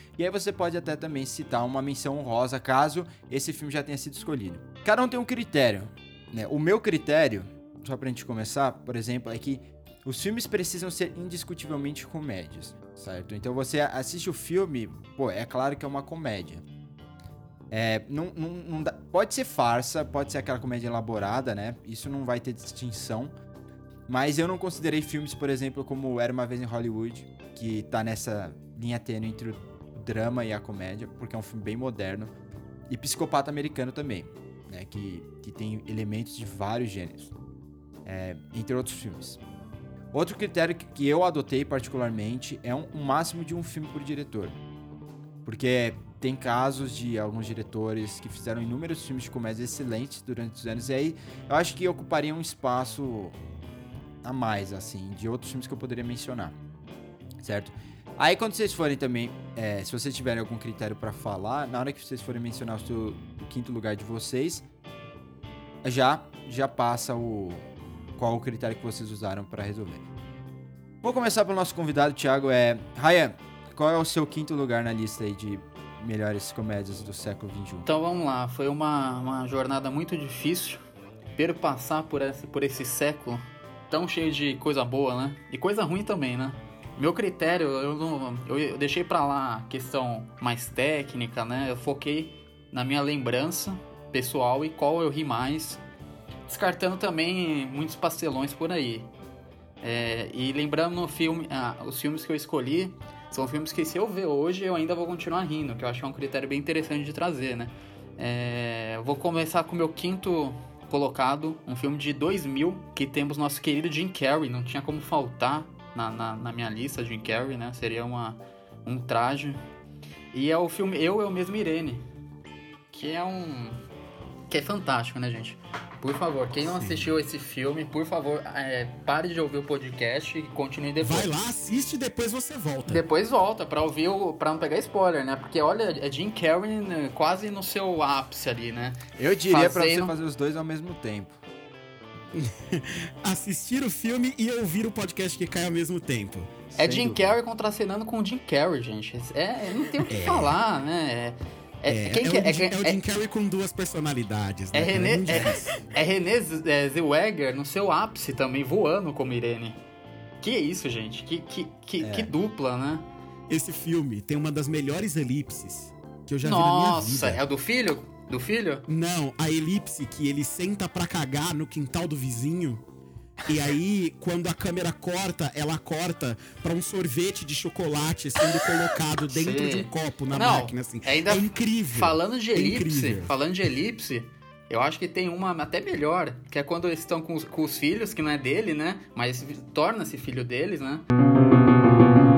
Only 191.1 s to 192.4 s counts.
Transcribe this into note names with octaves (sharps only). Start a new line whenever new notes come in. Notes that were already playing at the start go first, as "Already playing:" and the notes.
Already playing: B2
C#3
C3
B2
B2
A#2
B2
C#3